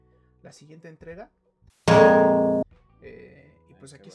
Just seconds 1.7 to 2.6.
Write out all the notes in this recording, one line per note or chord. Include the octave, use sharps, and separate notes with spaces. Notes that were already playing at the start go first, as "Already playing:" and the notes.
F2 A#2 G#3 A#3 G#4 C#5